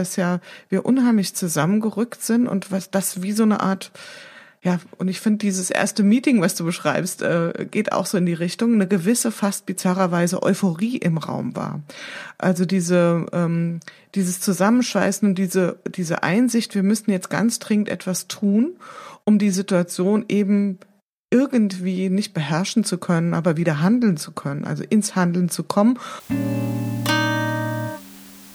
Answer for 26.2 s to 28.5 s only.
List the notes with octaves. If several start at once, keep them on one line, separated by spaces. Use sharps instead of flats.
A#2 G3 C#4 D4
D#4 D5